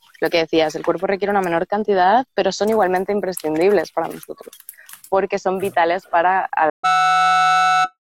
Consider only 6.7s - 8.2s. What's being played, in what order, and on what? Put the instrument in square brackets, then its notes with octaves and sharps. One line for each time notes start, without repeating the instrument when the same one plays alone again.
[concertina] F#5 E6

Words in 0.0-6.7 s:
lo que decías, el cuerpo requiere una menor cantidad, pero son igualmente imprescindibles para nosotros, porque son vitales para,